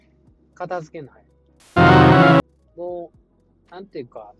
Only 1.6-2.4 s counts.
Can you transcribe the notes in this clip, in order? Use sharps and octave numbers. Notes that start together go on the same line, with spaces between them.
F2 C3 D#3 F#3 F4
F#4
C#3 E3 F#4
F4